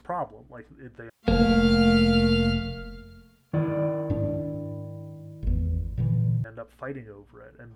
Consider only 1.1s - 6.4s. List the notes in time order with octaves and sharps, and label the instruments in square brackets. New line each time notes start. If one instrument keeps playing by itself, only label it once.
[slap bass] F1 [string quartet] A3 [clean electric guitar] A#3 [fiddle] F5 F6
[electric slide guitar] D#3 E4 D5
[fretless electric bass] G#2 D4
G#1 E2
A#2 D3 E3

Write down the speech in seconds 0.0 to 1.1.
problem like it, they